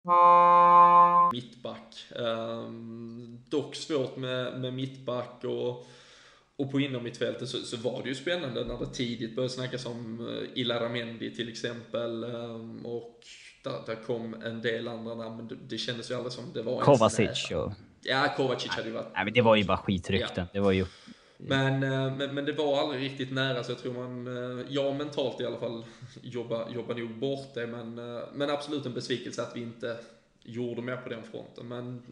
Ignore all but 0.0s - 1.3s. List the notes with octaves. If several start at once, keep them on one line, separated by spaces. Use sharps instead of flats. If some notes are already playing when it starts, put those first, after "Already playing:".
F3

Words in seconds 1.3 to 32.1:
mittback. Eh, dock svårt med, med mittback och, och på innermittfältet så, så var det ju spännande när det tidigt började snackas om eh, Ilaramendi till exempel. och där, där, kom en del andra namn, men det, det kändes ju aldrig som det var Kovacic och... Ja, Kovacic hade ju varit... Nej, men det var ju bara skitrykten. Ja. Det var ju... Men, eh, men, men, det var aldrig riktigt nära, så jag tror man, eh, jag mentalt i alla fall, jobbar, jobbar nog bort det. Men, eh, men absolut en besvikelse att vi inte gjorde mer på den fronten. Men